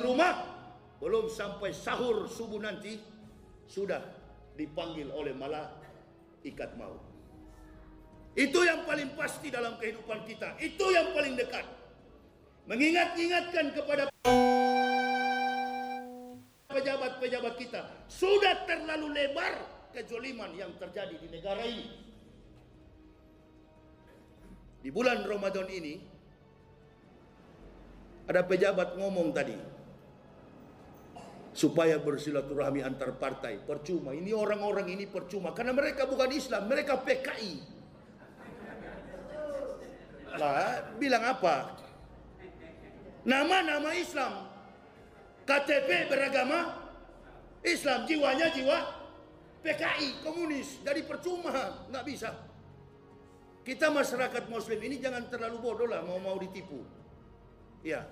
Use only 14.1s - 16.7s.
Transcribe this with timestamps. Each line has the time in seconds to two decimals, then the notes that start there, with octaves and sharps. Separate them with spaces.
14.25 B3 G5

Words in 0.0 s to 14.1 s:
rumah, belum sampai sahur subuh nanti sudah dipanggil oleh malah ikat maut. Itu yang paling pasti dalam kehidupan kita. Itu yang paling dekat. Mengingat-ingatkan kepada